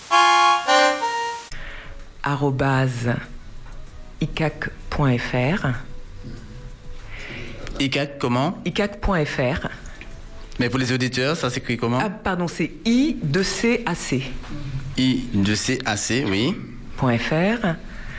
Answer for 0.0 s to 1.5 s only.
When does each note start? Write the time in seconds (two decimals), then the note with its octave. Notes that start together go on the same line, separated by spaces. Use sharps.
0.12 F4 G#5 C#6
0.68 C4 D4 G5
1.02 A#4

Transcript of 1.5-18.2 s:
arrobase icac.fr. ICAC comment icac.fr. Mais pour les auditeurs, ça s'écrit comment Ah, pardon, c'est i de c a c. I de C A C, oui. .fr.